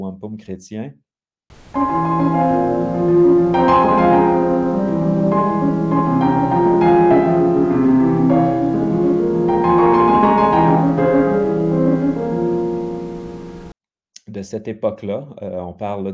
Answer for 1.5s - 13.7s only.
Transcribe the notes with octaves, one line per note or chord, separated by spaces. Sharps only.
C#4 G#5 C6
E3 G#5 C6
E3 G#5 C6
C#4 G#5 C6
C4 F5 G#5
A#2
A#2
F3
F3
F3
C#4
F3
C4 G5 A#5
C4 G#5 C6
G#3 G#5 C6
F3 F5 G#5
C#3 G5 A#5
C4
C4
C4
G3
E3
G3
G3
G#3 G#5 C6
E3
C#4
E3
C#4 G#5 C6
C3
C#4 G5 A#5
C#4
F3 G5 A#5
G#3
F3 F5 G#5
F3
C#3 E5 G5
F3
C#3
C#3
C3
C3
E3
C3
E3 C#5 F5
E3
C#4
G#3
F3
C#4
A#3
F3
A#3 G5 A#5
F3 G#5 C6
A#3 A#5 C#6
A#3 G#5 C6
G#3 G#5 C6
G#3 A#5 C#6
G#3 G#5 C6
E3 G5 A#5
C#3
C#4
C#3 G#4 C5
C#4
G3 G#4
E3
E3
C4
C#4
C#4
A#3
F3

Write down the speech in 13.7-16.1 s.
de cette époque-là. Euh, on parle